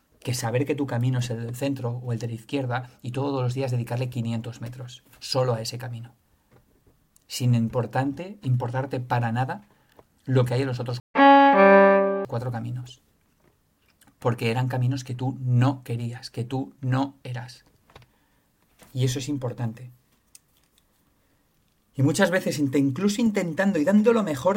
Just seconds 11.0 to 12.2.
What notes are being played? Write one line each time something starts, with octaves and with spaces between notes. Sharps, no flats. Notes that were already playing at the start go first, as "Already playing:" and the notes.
C#4
G3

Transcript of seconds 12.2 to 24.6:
cuatro caminos. Porque eran caminos que tú no querías, que tú no eras. Y eso es importante. Y muchas veces, incluso intentando y dando lo mejor